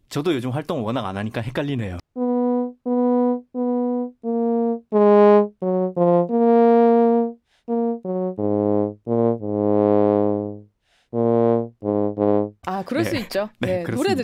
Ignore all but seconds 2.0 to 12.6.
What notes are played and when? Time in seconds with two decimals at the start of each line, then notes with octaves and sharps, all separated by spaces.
2.17 B3
2.86 B3
3.55 B3
4.25 A#3
4.93 G#3
5.62 F#3
5.97 F3
6.31 A#3
7.69 A#3
8.04 F#3
8.38 G#2
9.07 A#2
9.42 G#2
11.14 A#2
11.84 G#2
12.18 G#2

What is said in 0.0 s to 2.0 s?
저도 요즘 활동 워낙 안 하니까 헷갈리네요.